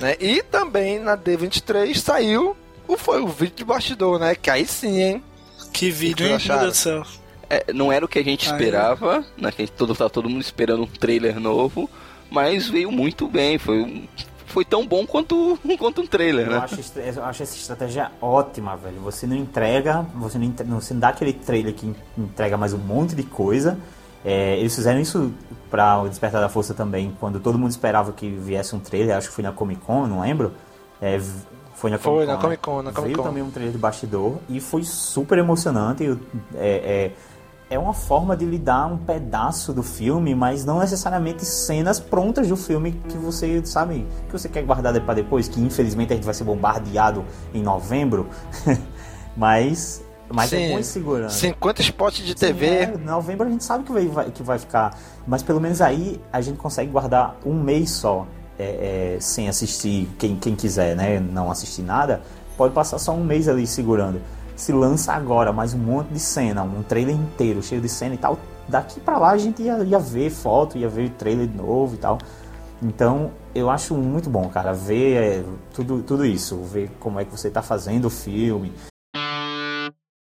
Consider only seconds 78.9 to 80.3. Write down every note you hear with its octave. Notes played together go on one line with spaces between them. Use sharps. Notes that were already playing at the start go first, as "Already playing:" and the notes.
D3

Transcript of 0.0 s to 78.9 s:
né? E também na D23 saiu foi o vídeo de bastidor, né? Que aí sim, hein? Que vídeo, hein? Meu? Deus do céu. É, não era o que a gente esperava, né? Que a gente todo, tava todo mundo esperando um trailer novo, mas veio muito bem. Foi, um- foi tão bom quanto, quanto um trailer, Eu né? acho, eu acho essa estratégia ótima, velho. Você não entrega, você não, entre- não- você não dá aquele trailer que entrega mais um monte de coisa. É, eles fizeram isso pra o Despertar da Força também, quando todo mundo esperava que viesse um trailer, acho que foi na Comic Con, não lembro. É, foi na Foi Comic Con. na né? Comic Con, na Comic Veio Con. também um trailer de bastidor e foi super emocionante. É, é, é uma forma de lhe dar um pedaço do filme, mas não necessariamente cenas prontas do filme que você, sabe, que você quer guardar para depois, que infelizmente a gente vai ser bombardeado em novembro. mas mas é Sim. bom ir segurando. 50 spots de Sim, TV. é, em novembro a gente sabe que vai- que vai ficar. Mas pelo menos aí a gente consegue guardar um mês só é, é, sem assistir. Quem, quem quiser, né? Não assistir nada, pode passar só um mês ali segurando. Se lança agora mais um monte de cena, um trailer inteiro cheio de cena e tal. Daqui pra lá a gente ia, ia ver foto, ia ver trailer de novo e tal. Então eu acho muito bom, cara, ver é, tudo, tudo isso, ver como é que você está fazendo o filme,